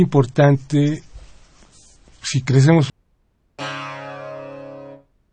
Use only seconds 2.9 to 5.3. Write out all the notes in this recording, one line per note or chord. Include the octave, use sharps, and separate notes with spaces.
G#2 C#3